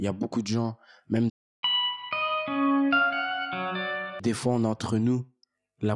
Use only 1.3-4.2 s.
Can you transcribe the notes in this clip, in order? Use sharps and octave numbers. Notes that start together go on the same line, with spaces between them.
B5
D#5
C#4
F5
F#5
F#3
D5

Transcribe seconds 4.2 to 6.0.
des fois on est entre nous, la